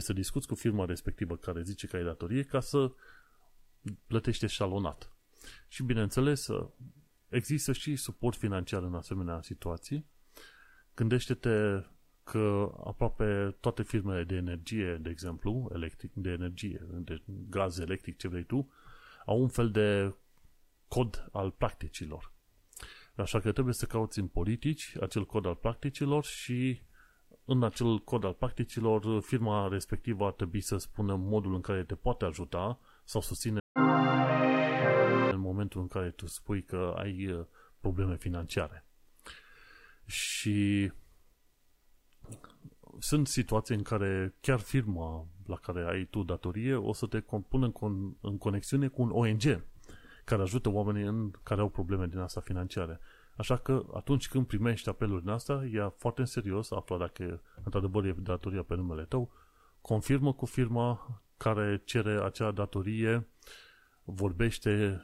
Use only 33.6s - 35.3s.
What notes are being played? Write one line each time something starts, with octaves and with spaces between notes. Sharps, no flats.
C3 D#3 C4 F5
D#5
A#2 G3 C4 C5